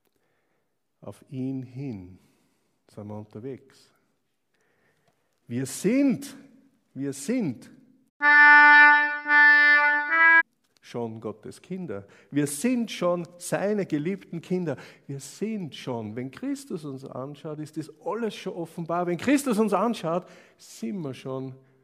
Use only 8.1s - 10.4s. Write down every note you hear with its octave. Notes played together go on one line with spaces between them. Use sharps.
D4
D4
E4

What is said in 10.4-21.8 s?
schon Gottes Kinder. Wir sind schon seine geliebten Kinder. Wir sind schon, wenn Christus uns anschaut, ist das alles schon offenbar. Wenn Christus uns anschaut, sind wir schon